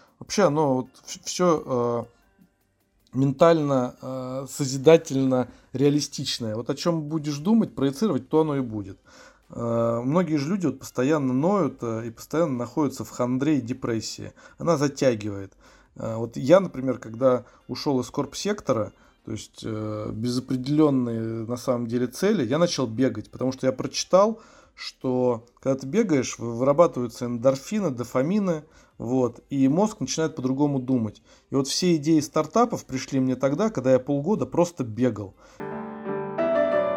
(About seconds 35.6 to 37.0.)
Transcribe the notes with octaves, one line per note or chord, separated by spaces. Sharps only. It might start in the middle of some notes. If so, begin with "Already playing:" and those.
Already playing: D2 D3 G3
D2
D3 G3
E2 E4 E5
D4 D5
B2 F#3 D4 D5